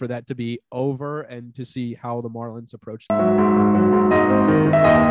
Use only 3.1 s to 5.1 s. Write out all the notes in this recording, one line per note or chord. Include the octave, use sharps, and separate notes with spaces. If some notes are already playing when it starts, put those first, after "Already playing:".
Already playing: G#2 E5
F#3
G#2
G#2
F#3
G#2
G#2 D#5
C4
D#3
D#3
E5
D#2 D#5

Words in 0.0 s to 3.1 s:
for that to be over and to see how the Marlins approach